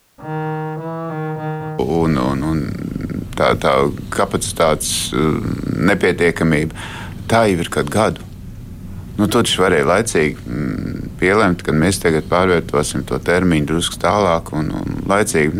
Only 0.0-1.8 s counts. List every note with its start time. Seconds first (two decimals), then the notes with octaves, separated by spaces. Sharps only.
0.22 D#3
0.80 E3
1.10 D#3
1.39 D#3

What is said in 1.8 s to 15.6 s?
un, un, un tā, tā kapacitātes uh, nepietiekamība, tā jau ir kādu gadu. Nu, to taču varēja laicīgi mm, pielēmt, ka mēs tagad pārvietosim to termiņu drusku tālāk un, un laicīgi.